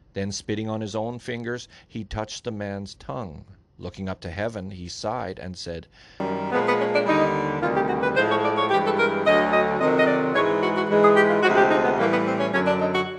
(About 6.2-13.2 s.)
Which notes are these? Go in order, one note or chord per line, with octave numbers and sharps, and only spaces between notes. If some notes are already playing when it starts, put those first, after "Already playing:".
Already playing: F#2 D#3 G3
A#2 F3 G#3 B3
B3
C#4
D4
D#2 D3 G3 D#4
D2 C3 D#3 G3 F4
G4
F#4
B4
A2 F3 G#3 C5
C#5
D5
C#5
G2 E3 G#3 G4
A4
A#4
D2 D3 F#3 D#5
D#5
F2 C3 D#3 F#3 D#5
D#5
D5
G#2 E3 G#3 C#5
F#4
F#4
G#2 E3 G#3
G#4
G4
F4
D2 C3 F3 G#3 F#4
G4
D#4
B3
A2 E3 G3 A#3
B3
C4
C#4
F#2 D3 F#3 C#4
D4
D#4
F#4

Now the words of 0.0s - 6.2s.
Then, spitting on his own fingers, he touched the man's tongue. Looking up to heaven, he sighed and said,